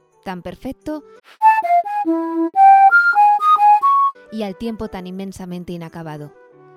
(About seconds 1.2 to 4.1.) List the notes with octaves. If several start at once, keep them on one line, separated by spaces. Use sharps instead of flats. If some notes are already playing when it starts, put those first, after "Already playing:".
A5
F5
G#5
E4
G5
F6
G#5
D#6
G#5
C#6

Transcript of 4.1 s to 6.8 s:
y al tiempo tan inmensamente inacabado.